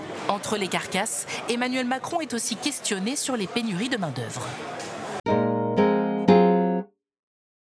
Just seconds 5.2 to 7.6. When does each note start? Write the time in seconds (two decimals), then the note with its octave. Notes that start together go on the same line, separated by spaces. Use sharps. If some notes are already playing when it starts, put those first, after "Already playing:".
5.26 A#2 G#3 D#4 A#4
5.76 F3 G#3 C4 F#4 A#4
6.28 F#3 C4 F4 G#4